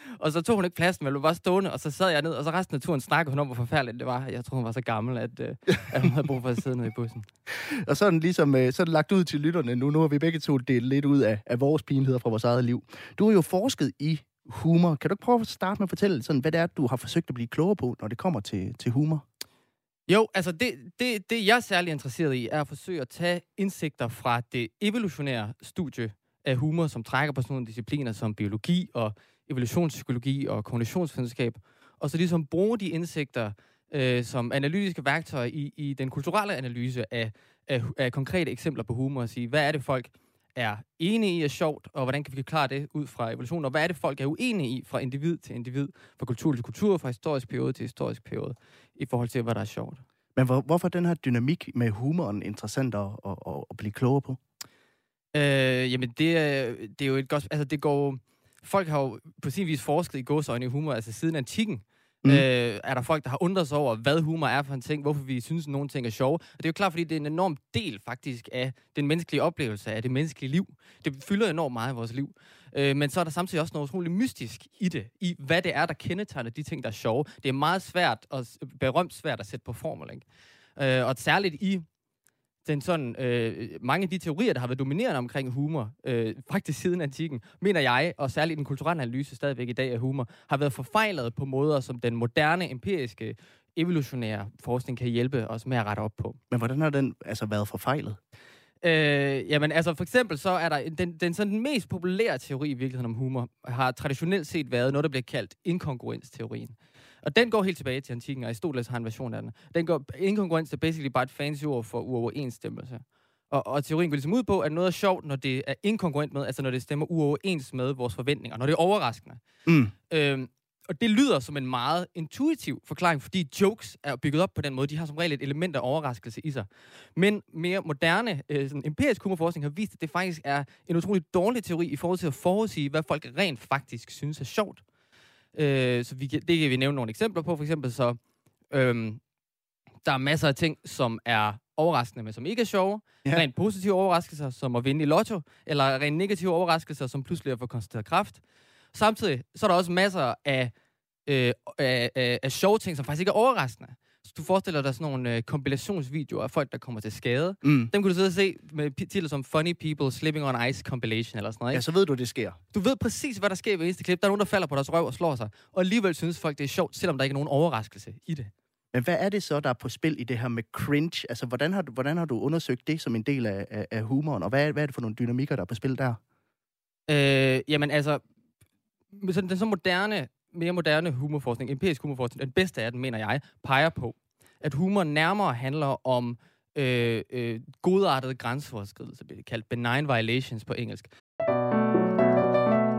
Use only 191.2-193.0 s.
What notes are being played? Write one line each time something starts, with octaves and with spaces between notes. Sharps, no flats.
E5
B2 D5
A3
F#3
B2 E5
D5
B2
D5
A3
E5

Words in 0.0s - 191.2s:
Og så tog hun ikke pladsen, men blev bare stående, og så sad jeg ned, og så resten af turen snakkede hun om, hvor forfærdeligt det var. Jeg tror, hun var så gammel, at, øh, at hun havde brug for at sidde nede i bussen. og så den ligesom øh, så den lagt ud til lytterne nu. Nu har vi begge to delt lidt ud af, af vores pinligheder fra vores eget liv. Du har jo forsket i humor. Kan du ikke prøve at starte med at fortælle, sådan, hvad det er, du har forsøgt at blive klogere på, når det kommer til, til humor? Jo, altså det, det, det, jeg er særlig interesseret i, er at forsøge at tage indsigter fra det evolutionære studie af humor, som trækker på sådan nogle discipliner som biologi og evolutionspsykologi og kognitionsvidenskab, og så ligesom bruge de indsigter øh, som analytiske værktøjer i, i den kulturelle analyse af, af, af konkrete eksempler på humor, og sige, hvad er det folk er enige i er sjovt, og hvordan kan vi klare det ud fra evolutionen, og hvad er det, folk er uenige i fra individ til individ, fra kultur til kultur, fra historisk periode til historisk periode, i forhold til, hvad der er sjovt. Men hvor, hvorfor den her dynamik med humoren interessant at, at, at, at blive klogere på? Øh, jamen, det, er, det er jo et godt... Altså, det går... Folk har jo på sin vis forsket i gåsøjne i humor, altså siden antikken. Mm. Øh, er der folk, der har undret sig over, hvad humor er for en ting, hvorfor vi synes, at nogle ting er sjove. Og det er jo klart, fordi det er en enorm del faktisk af den menneskelige oplevelse af det menneskelige liv. Det fylder enormt meget i vores liv. Øh, men så er der samtidig også noget utroligt mystisk i det, i hvad det er, der kendetegner de ting, der er sjove. Det er meget svært og berømt svært at sætte på formel. Ikke? Øh, og særligt i den sådan, øh, mange af de teorier, der har været dominerende omkring humor, øh, faktisk siden antikken, mener jeg, og særligt den kulturelle analyse stadigvæk i dag af humor, har været forfejlet på måder, som den moderne, empiriske, evolutionære forskning kan hjælpe os med at rette op på. Men hvordan har den altså været forfejlet? Øh, jamen, altså for eksempel så er der den, den, sådan, den mest populære teori i virkeligheden om humor, har traditionelt set været noget, der bliver kaldt inkongruensteorien. Og den går helt tilbage til antikken, og Aristoteles har en version af den. Den går, inkongruens er basically bare et fancy ord for uoverensstemmelse. Og, og teorien går ligesom ud på, at noget er sjovt, når det er inkongruent med, altså når det stemmer uoverens med vores forventninger, når det er overraskende. Mm. Øhm, og det lyder som en meget intuitiv forklaring, fordi jokes er bygget op på den måde. De har som regel et element af overraskelse i sig. Men mere moderne, øh, sådan empirisk humorforskning har vist, at det faktisk er en utrolig dårlig teori i forhold til at forudsige, hvad folk rent faktisk synes er sjovt. Øh, så vi, det kan vi nævne nogle eksempler på. For eksempel så, øh, der er masser af ting, som er overraskende, men som ikke er sjove. Ja. Rent positive overraskelser, som at vinde i lotto, eller rent negative overraskelser, som pludselig at få konstateret kraft. Samtidig så er der også masser af, øh, af, af, af sjove ting, som faktisk ikke er overraskende. Så du forestiller dig sådan nogle øh, kompilationsvideoer af folk, der kommer til skade. Mm. Dem kan du sidde og se med titler som Funny People Slipping on Ice Compilation eller sådan noget. Ikke? Ja, så ved du, det sker. Du ved præcis, hvad der sker i eneste klip. Der er nogen, der falder på deres røv og slår sig. Og alligevel synes folk, det er sjovt, selvom der ikke er nogen overraskelse i det. Men hvad er det så, der er på spil i det her med cringe? Altså, hvordan har du, hvordan har du undersøgt det som en del af, af, af humoren, og hvad, hvad er det for nogle dynamikker, der er på spil der? Øh, jamen altså, sådan, den så moderne, mere moderne humorforskning, empirisk humorforskning, den bedste af den, mener jeg, peger på, at humor nærmere handler om øh, øh, godartet grænseoverskridelse, det bliver kaldt benign violations på engelsk.